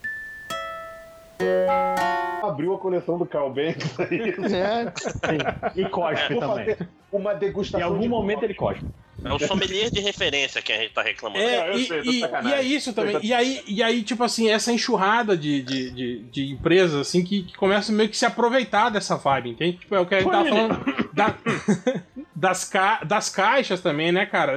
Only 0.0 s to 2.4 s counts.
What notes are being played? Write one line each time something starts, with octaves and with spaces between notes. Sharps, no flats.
A6
E5
F#3 F#4 A#4
G#5 E6 C7
F4 F#4 F5 A5